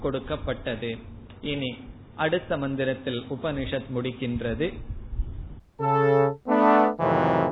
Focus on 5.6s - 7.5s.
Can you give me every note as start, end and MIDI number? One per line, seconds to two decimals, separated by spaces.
5.80 6.28 49
5.80 6.28 69
6.47 6.89 57
6.47 6.89 59
6.47 6.89 62
7.00 7.49 41
7.00 7.49 45
7.00 7.49 48
7.00 7.49 51
7.00 7.49 52
7.00 7.49 54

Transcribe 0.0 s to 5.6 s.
கொடுக்கப்பட்டது இனி அடுத்த மந்திரத்தில் உபனிஷத் முடிக்கின்றது